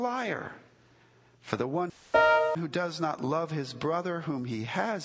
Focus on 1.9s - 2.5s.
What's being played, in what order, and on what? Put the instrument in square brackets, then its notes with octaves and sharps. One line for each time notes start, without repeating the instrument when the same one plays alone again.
[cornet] A#4 [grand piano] D#5